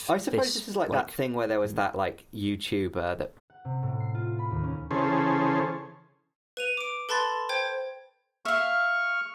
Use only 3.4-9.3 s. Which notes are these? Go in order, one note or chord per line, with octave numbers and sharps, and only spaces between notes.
F#5
C3
A2
C7
F4
B5
D#2
C#4
C#3 E3 C#4 G#4 A4 C5
B4 D#7 F7
D6 D7
A4 B4 A5 B5 C6 A6
C5 G5 G#6
E5 F5 C#6 F6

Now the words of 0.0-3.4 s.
I suppose this, this, is like, that thing where there was that like YouTuber that